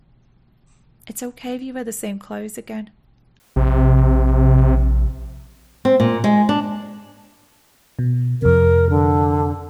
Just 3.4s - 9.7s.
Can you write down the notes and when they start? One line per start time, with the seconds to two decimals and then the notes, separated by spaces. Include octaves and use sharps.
3.56 A#1 C3
5.85 C4
6.00 A#2
6.24 G#3
6.49 D4
7.99 B2
8.42 F2 C3 A#4
8.90 D3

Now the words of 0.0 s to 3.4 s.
It's okay if you wear the same clothes again.